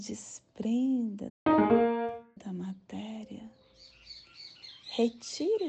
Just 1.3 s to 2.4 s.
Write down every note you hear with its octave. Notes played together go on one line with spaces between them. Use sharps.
D#4
G#3
A#3